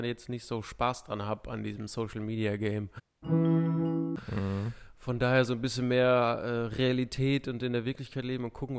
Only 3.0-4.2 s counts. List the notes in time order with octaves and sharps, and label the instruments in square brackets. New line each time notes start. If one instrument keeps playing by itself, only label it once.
[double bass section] E3 [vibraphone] C#4
[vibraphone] E4
E4
C#4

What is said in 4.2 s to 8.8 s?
Mhm. Von daher so ein bisschen mehr äh, Realität und in der Wirklichkeit leben und gucken,